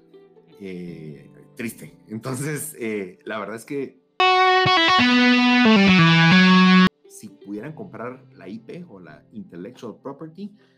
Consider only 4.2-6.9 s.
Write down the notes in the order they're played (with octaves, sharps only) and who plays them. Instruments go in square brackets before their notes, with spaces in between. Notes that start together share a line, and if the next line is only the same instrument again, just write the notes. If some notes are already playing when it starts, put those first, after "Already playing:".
Already playing: [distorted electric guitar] F#4
F#4
E4
F#4
B3
A3
G3
F#3
E3
F#3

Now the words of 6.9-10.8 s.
si pudieran comprar la IP o la intellectual property